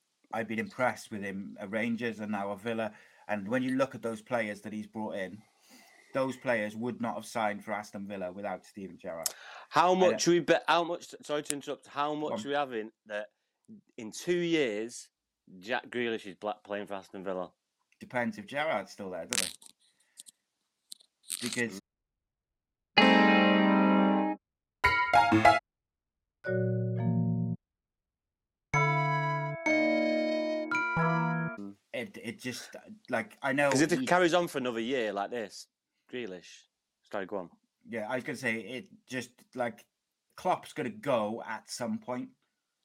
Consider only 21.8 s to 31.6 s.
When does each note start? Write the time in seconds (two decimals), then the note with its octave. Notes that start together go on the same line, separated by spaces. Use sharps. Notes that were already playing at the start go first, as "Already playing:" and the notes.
22.98 G3 A3 C4 D#4 G#4
24.84 B5 F6 A#6 C7 C#7
25.13 F5 G#5 A#5
25.32 A2
25.45 E5 F5 G#5
26.44 A#2 F#3 F#4 C#5 D5 F#6
26.96 A#2 E3 F3 A#3
28.74 D3 E4 F5 B5 C#7
29.66 A#2 D#4 D#5 C#7
30.71 B5 F6 D7
30.97 E3 A#3 E4 A#4